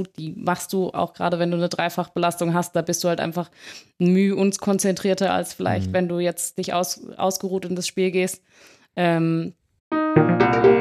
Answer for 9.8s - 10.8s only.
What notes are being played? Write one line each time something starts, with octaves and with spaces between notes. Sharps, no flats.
D#4
A#2 D#3
F3
C2 G4
A#4
A#3 G4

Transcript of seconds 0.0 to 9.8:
Die machst du auch gerade, wenn du eine Dreifachbelastung hast, da bist du halt einfach müh und konzentrierter als vielleicht, mhm. wenn du jetzt dich aus, ausgeruht in das Spiel gehst. Ähm,